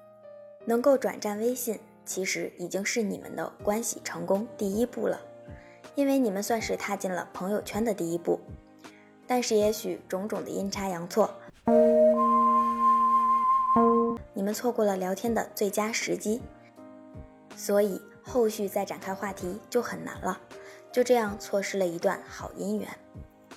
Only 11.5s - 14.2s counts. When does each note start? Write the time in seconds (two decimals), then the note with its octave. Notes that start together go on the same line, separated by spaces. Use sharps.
11.67 A#3 D#5
12.16 C6
13.76 A#3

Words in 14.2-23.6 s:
你们错过了聊天的最佳时机，所以。后续再展开话题就很难了，就这样错失了一段好姻缘。